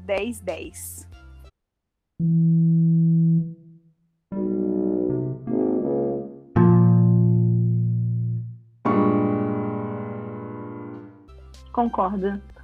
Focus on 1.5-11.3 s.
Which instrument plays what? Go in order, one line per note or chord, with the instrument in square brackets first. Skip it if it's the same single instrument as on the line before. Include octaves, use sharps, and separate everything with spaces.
[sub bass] E3
[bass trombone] B1 [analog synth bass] G3
[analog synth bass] C3
[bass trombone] G#1 [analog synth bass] A#3
[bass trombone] C#2
[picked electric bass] A#2 F3
[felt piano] G2 A#2 G3 G#3 C#6